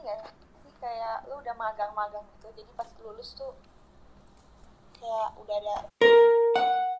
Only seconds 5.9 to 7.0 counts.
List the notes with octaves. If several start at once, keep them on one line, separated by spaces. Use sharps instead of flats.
A#4
F#5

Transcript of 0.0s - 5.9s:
enggak sih kayak lu udah magang-magang gitu jadi pas lulus tuh kayak udah ada